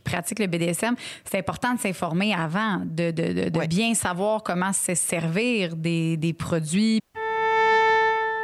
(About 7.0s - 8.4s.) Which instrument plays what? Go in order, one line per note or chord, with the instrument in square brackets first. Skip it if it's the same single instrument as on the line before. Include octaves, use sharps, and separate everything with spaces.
[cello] A4